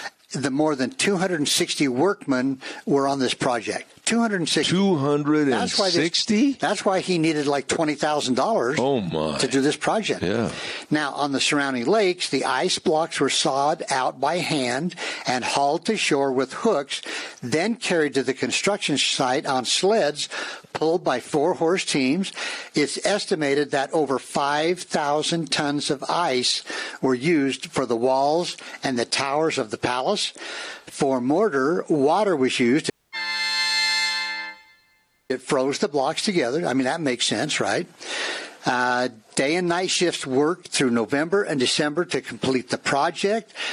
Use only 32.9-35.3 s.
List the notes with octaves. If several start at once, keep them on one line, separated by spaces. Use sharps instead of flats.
G3 D#4 C5 A5 C6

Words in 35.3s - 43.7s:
It froze the blocks together. I mean, that makes sense, right? Uh, day and night shifts worked through November and December to complete the project.